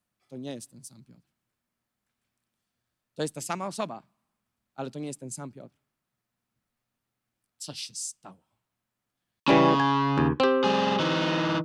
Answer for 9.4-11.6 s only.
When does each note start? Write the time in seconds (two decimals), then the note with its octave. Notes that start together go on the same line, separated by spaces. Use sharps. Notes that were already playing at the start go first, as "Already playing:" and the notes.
9.48 C#3 E3 G3 C#4
9.80 G#5
10.18 D#2
10.40 C4 G4
10.64 G3 G#4
10.99 E3 D#4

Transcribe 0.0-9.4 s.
to nie jest ten sam Piotr. To jest ta sama osoba, ale to nie jest ten sam Piotr. Co się stało?